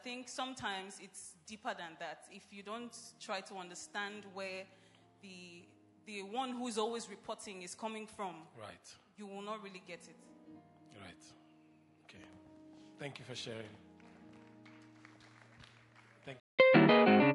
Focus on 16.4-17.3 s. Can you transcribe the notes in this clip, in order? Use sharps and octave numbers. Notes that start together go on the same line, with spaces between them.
C5
D#3 F#3 G3 A#3 E4
A#3 G#4 B4 D#5
G#2 G#3 C4 F#4
C#3 D4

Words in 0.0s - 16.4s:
think sometimes it's deeper than that if you don't try to understand where the the one who's always reporting is coming from Right. you will not really get it Right. Okay. Thank you for sharing. Thank